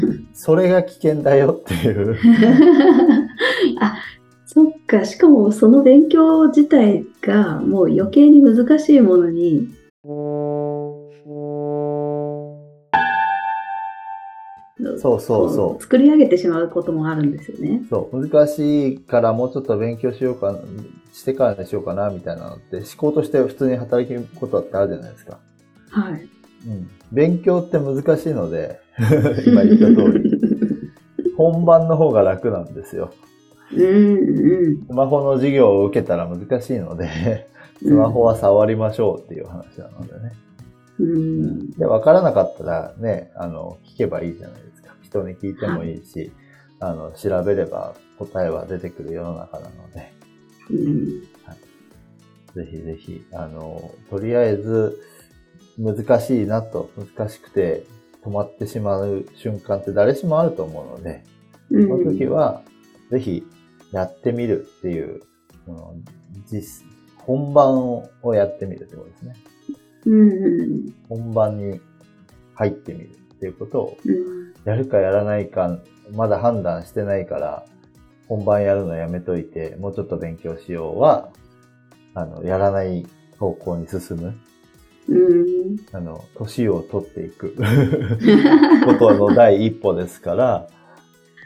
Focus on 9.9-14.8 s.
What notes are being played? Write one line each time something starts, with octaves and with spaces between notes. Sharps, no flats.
D3
D3
G5 A5 F#6 G#6